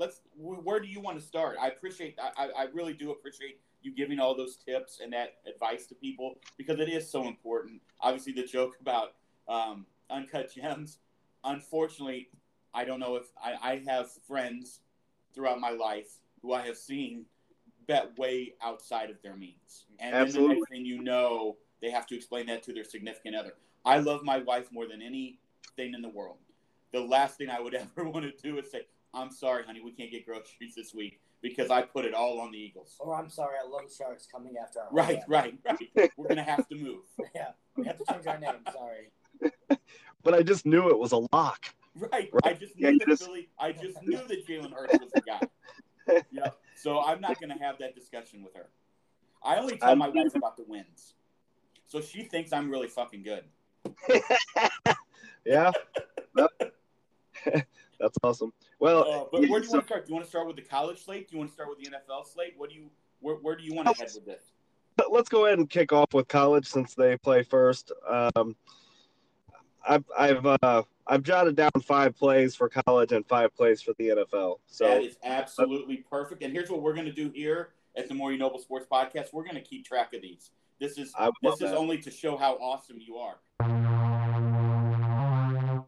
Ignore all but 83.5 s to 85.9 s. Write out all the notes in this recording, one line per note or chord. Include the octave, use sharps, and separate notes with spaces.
A#2
C#3
C3